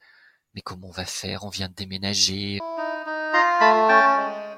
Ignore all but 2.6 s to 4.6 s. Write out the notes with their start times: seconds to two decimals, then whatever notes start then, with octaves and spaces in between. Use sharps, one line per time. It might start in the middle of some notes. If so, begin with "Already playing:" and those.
Already playing: E4
2.77 D#4
3.06 D#4
3.33 F4 A#5 C6
3.61 A3 A5 B5
3.89 C#4 G5 A5
4.17 G#3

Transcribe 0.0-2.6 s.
mais comment on va faire? On vient de déménager.